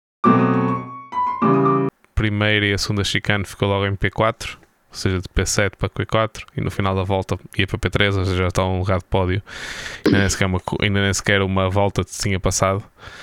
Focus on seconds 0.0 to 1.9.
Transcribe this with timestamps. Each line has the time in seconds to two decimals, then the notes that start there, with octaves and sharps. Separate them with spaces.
0.24 B2 F#3 A3 C4 D6
0.39 D#6
0.53 C#6
0.68 C#6
1.12 B5
1.27 C6
1.42 C#3 E3 G3 D6
1.54 D#6
1.65 D6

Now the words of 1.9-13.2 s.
primeira e a segunda chicane ficou logo em P4, ou seja, de P7 para P4, e no final da volta ia para P3, ou seja, já está um lugar de pódio, ainda nem sequer uma, ainda nem sequer uma volta tinha passado.